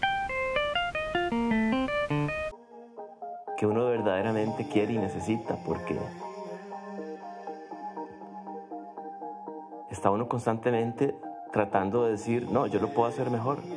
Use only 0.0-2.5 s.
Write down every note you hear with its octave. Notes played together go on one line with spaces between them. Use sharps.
G5
C5
D5
F5
D#5
F4
A#3
A3
C4
D5
D3
D#5